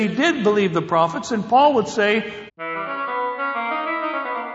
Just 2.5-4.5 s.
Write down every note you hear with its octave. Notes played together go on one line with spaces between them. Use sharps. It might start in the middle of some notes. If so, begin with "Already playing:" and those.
E3
G3
C#4
C#4
B3
C#4
A#3
D#4
E4
D#4
C#4
B3
A#3